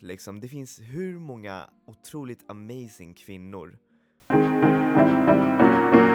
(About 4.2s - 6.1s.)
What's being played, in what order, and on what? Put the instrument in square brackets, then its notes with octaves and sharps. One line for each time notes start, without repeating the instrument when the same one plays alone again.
[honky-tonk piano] D#3 G#3 C4
D#3 G#3 C4
G#2 D#3 G3 C4 E4
G#2 D#3 G3 C4 E4
A#2 F#3 A#3 C#4 F#4
A#2 F#3 A#3 C#4 F#4